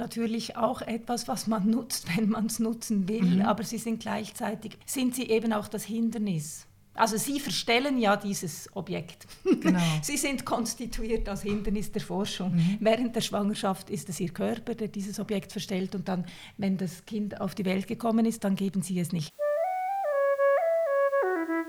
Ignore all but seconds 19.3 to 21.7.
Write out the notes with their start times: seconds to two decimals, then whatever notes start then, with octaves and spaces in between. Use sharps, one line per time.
19.39 D5
19.57 E5
19.64 F#5
19.89 G5
20.04 D5
20.12 C#5
20.38 C#5
20.58 F#5
20.61 E5
20.86 C#5
21.11 C#5
21.23 F#4
21.36 E4
21.47 E4